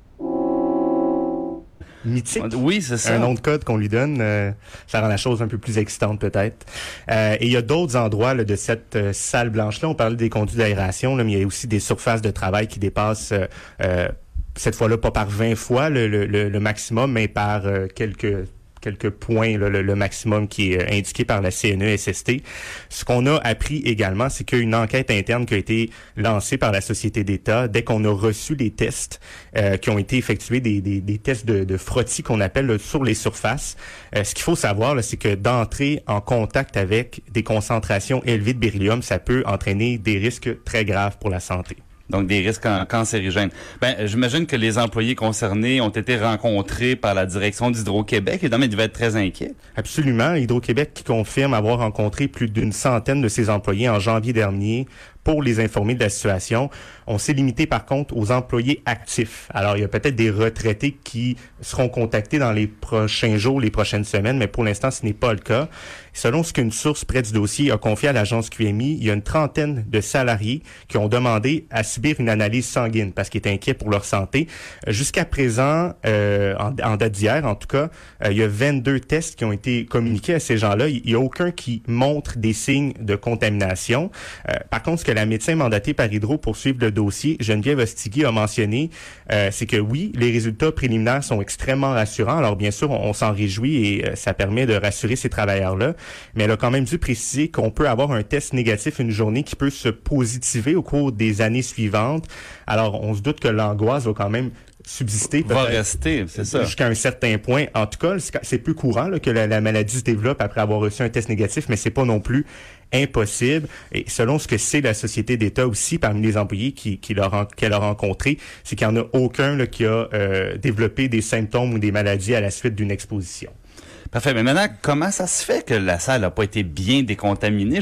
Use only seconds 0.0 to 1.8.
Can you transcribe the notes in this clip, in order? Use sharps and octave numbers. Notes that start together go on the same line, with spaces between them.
F3 C4 C#4 E4 F#4